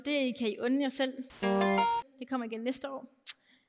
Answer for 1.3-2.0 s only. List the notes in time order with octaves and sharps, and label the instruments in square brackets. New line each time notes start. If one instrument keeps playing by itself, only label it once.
[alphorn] G3 [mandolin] A#3
[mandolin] F4
A#4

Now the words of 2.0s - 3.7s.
Det kommer igen næste år.